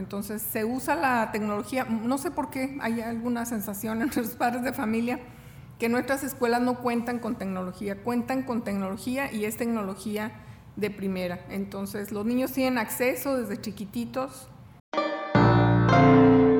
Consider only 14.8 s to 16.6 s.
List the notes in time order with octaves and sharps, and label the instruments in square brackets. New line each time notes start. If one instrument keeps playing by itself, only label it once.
[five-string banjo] D#3 D5
[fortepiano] A#1 [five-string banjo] D4
[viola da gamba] D3 C4 A4 [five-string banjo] C5 F5